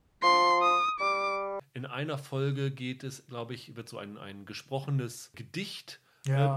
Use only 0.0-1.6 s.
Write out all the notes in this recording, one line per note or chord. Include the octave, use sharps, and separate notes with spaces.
F3 C6
D#6
G3 D6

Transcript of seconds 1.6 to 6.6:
In einer Folge geht es, glaube ich, wird so ein, ein gesprochenes Gedicht ja.